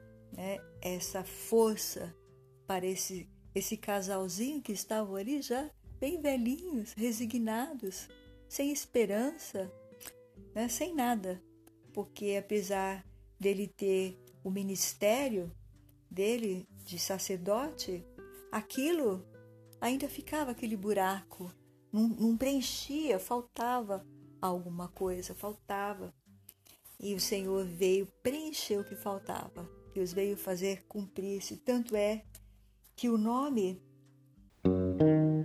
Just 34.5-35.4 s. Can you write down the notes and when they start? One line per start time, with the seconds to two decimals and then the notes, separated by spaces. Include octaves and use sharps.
34.65 F#2
35.00 D#3